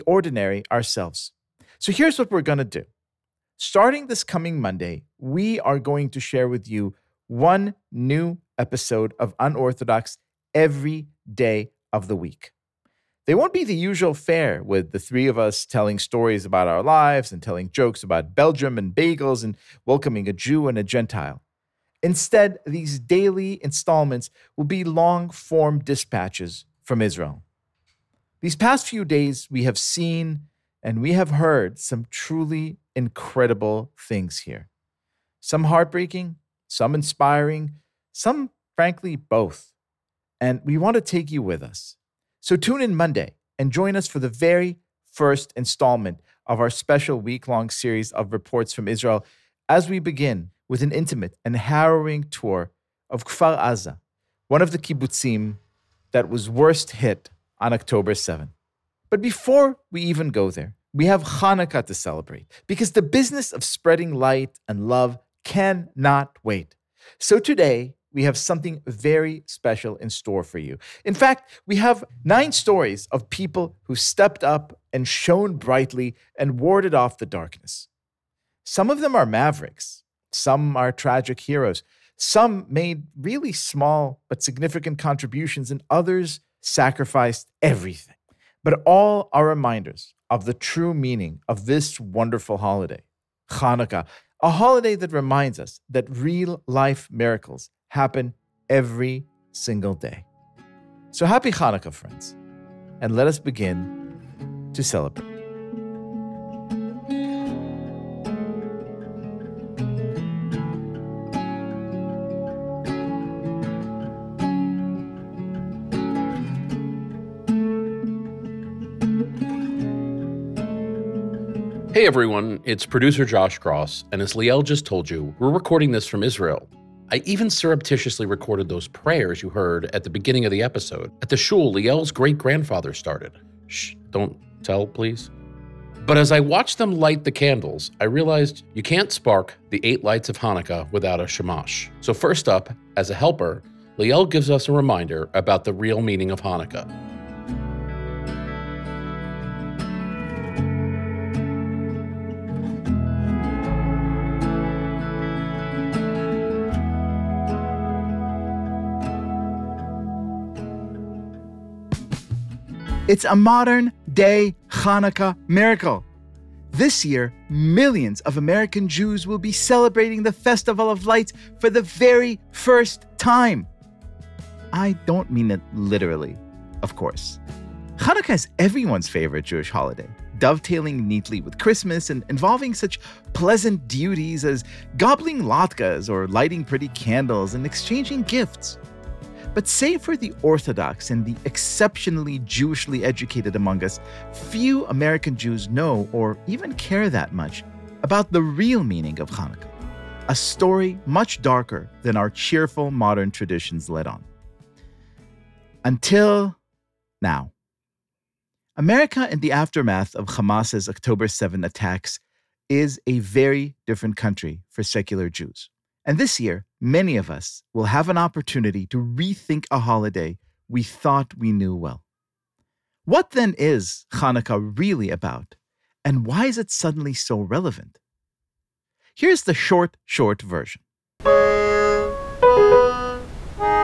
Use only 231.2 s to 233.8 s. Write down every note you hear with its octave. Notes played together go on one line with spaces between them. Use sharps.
G#3 C#5
B3 B4
G#4
B4
D#4 G#4